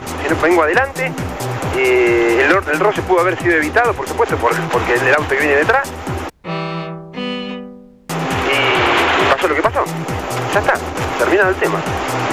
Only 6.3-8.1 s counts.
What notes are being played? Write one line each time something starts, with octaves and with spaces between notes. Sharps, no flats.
E3 G3
G3 B3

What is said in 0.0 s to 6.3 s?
sino que vengo adelante. Eh, el, el roce pudo haber sido evitado, por supuesto, por- porque el auto que viene detrás.